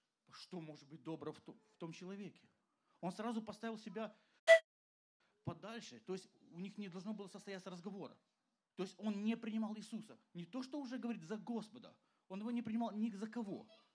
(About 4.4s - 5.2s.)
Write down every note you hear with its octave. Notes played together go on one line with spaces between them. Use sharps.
E5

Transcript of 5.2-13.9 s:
подальше. То есть у них не должно было состояться разговора. То есть он не принимал Иисуса. Не то, что уже говорит за Господа. Он его не принимал ни за кого.